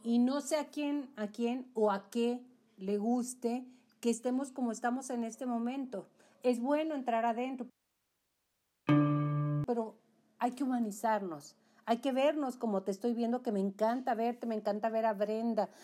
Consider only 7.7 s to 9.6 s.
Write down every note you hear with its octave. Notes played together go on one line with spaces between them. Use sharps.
D3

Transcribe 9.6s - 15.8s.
pero hay que humanizarnos. Hay que vernos como te estoy viendo, que me encanta verte, me encanta ver a Brenda,